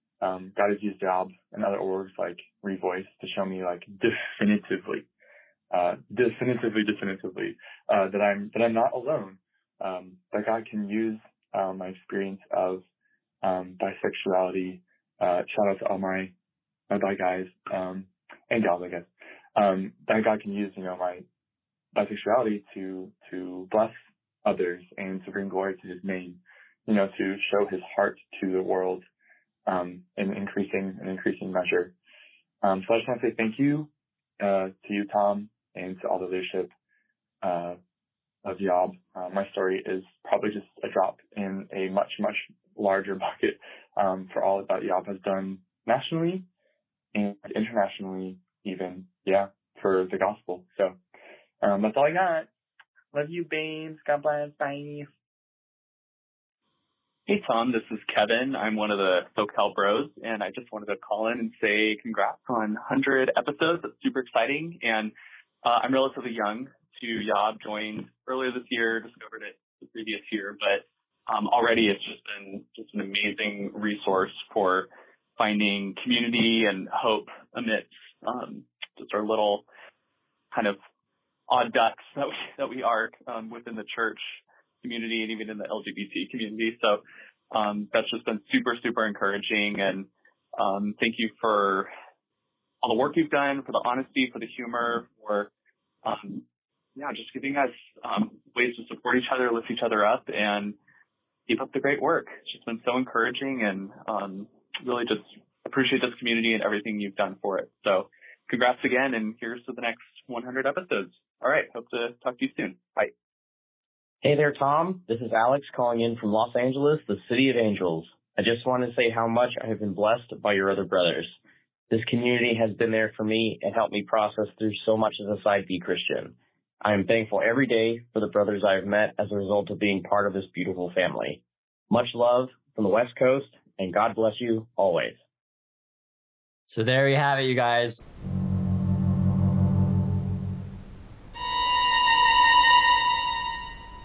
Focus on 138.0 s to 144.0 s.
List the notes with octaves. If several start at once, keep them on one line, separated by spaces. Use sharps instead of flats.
F#1 G2
A#5 B5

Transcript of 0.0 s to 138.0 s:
um, God has used Yob and other orgs like Revoice to show me like definitively, uh, definitively, definitively, uh, that I'm, that I'm not alone. Um, that God can use, my experience of, um, bisexuality, uh, shout out to all my, my bi guys, um, and gals, I guess, um, that God can use, you know, my bisexuality to, to bless others and to bring glory to his name, you know, to show his heart to the world um, in increasing an increasing measure. Um, so I just want to say thank you uh, to you, Tom, and to all the leadership uh, of Yob. Uh, my story is probably just a drop in a much much larger bucket um, for all that Yob has done nationally and internationally, even yeah, for the gospel. So um, that's all I got. Love you, babes. God bless. Bye. Hey Tom, this is Kevin. I'm one of the SoCal Bros, and I just wanted to call in and say congrats on 100 episodes. That's super exciting, and uh, I'm relatively young to Yob. Joined earlier this year, discovered it the previous year, but um, already it's just been just an amazing resource for finding community and hope amidst um, just our little kind of odd ducks that we that we are um, within the church community and even in the LGBT community. So um, that's just been super, super encouraging. And um, thank you for all the work you've done, for the honesty, for the humor, for um, yeah, just giving us um, ways to support each other, lift each other up, and keep up the great work. It's just been so encouraging, and um, really just appreciate this community and everything you've done for it. So, congrats again, and here's to the next 100 episodes. All right, hope to talk to you soon. Bye. Hey there, Tom. This is Alex calling in from Los Angeles, the city of angels. I just want to say how much I have been blessed by your other brothers. This community has been there for me and helped me process through so much as a side B Christian. I am thankful every day for the brothers I have met as a result of being part of this beautiful family. Much love from the West Coast, and God bless you always. So there you have it, you guys.